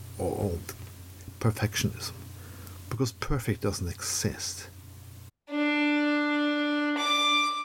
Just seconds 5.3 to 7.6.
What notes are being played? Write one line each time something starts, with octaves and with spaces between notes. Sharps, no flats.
D4
D6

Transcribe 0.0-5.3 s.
our own perfectionism. Because perfect doesn't exist.